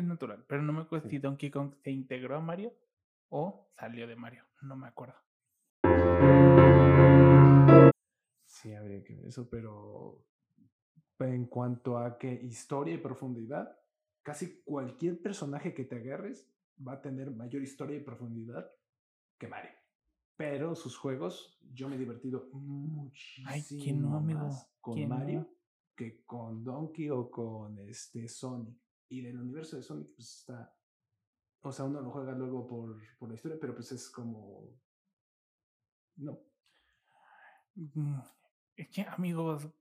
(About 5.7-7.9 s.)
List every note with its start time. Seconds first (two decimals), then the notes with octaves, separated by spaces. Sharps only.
5.84 F2
6.20 C#3 F3
6.57 F2
6.94 C#3 F3
7.31 C#3
7.68 F3 A#3 C#4 E4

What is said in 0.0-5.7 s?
natural, pero no me acuerdo Sí. si Donkey Kong se integró a Mario o salió de Mario. No me acuerdo.